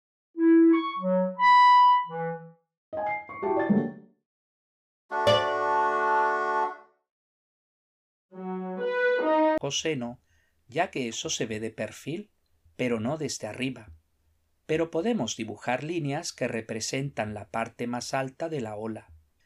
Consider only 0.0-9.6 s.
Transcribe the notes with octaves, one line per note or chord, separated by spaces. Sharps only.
E4
C#6
F#3
B5
E3
D#5 G#5
C7
C#6
E4 F#4 G4 A5 C#6
D5 A6
D3 F#3 A3 A#3 D4 G4
A3 D4 F#4
D5
F#3
B4
D#4